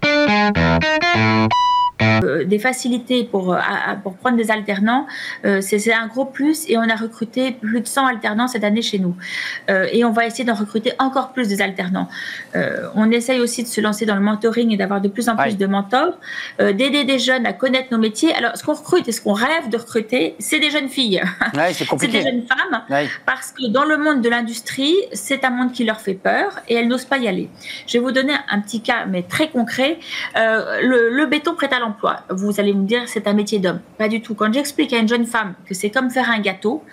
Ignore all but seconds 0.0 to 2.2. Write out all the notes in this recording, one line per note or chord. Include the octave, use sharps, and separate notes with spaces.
D4
G#3
E2
D#4
F4
A2
B5
A2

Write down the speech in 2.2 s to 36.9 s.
des facilités pour, pour prendre des alternants, euh, c'est un gros plus et on a recruté plus de 100 alternants cette année chez nous. Euh, et on va essayer d'en recruter encore plus des alternants. Euh, on essaye aussi de se lancer dans le mentoring et d'avoir de plus en plus de mentors, d'aider des jeunes à connaître nos métiers. Alors, ce qu'on recrute et ce qu'on rêve de recruter, c'est des jeunes filles. c'est des jeunes femmes. Parce que dans le monde de l'industrie, c'est un monde qui leur fait peur et elles n'osent pas y aller. Je vais vous donner un petit cas, mais très concret. le, le béton prêt à l'emploi. Vous allez me dire, c'est un métier d'homme. Pas du tout. Quand j'explique à une jeune femme que c'est comme faire un gâteau.